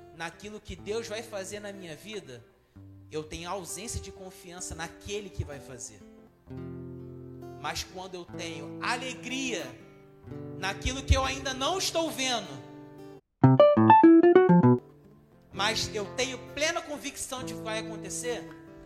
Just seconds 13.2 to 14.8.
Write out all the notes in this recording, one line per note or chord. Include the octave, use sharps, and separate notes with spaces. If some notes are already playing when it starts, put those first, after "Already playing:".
C3
D5
A2
A5
E4
F4
F#4
F3
B2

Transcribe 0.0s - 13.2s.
naquilo que Deus vai fazer na minha vida, eu tenho ausência de confiança naquele que vai fazer. Mas quando eu tenho alegria naquilo que eu ainda não estou vendo,